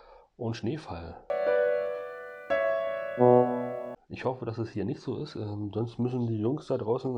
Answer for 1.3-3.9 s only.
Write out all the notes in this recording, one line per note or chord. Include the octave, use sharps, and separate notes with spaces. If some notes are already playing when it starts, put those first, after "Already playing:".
Already playing: B4 C#5 D5 E5 F#5
B4 D5
C#5 E5
B2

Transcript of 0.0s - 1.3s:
und Schneefall.